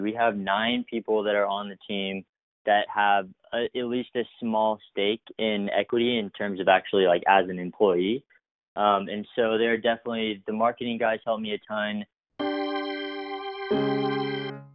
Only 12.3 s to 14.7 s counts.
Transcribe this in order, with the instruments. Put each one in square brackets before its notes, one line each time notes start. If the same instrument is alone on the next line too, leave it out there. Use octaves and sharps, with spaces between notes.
[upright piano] D4 [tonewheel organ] G4 G5 C6
[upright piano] C#3 G#3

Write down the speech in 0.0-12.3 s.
We have nine people that are on the team that have a, at least a small stake in equity in terms of actually like as an employee. Um, and so they're definitely the marketing guys help me a ton.